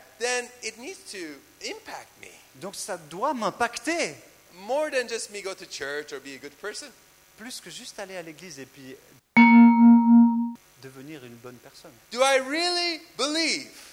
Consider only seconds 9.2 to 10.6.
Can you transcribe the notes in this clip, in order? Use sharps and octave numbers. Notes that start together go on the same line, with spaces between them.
A#3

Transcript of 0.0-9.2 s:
then it needs to impact me donc ça doit m'impacter. more than just me go to church or be a good person. Plus que juste aller à l'église et puis